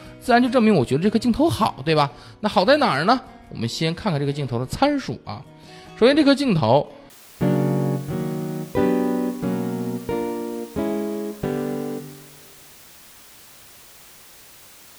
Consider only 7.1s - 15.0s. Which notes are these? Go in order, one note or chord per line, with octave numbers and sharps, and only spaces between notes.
C#3 F#3 A#3 D4
D#3 F#3 A#3
F#3 B3 D4 G4 B4
B2 F#3 A#3 C#4
A#3 D4 F4 A#4
G#3 C#4 E4
D3 G3 B3